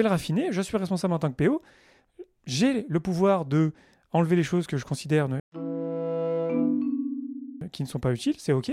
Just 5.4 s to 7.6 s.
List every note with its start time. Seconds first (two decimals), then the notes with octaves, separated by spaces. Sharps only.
5.55 E3 C#4 E4
6.50 B3 D4
6.82 C#4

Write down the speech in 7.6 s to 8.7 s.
qui ne sont pas utiles. C'est ok,